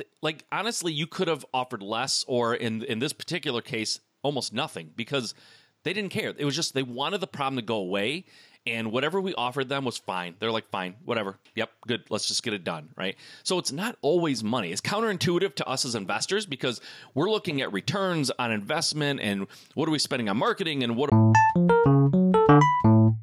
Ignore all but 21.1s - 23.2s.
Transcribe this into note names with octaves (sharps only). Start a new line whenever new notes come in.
A2
A5
F3
A#4
C#3
F#3
A4
D3
B5
A2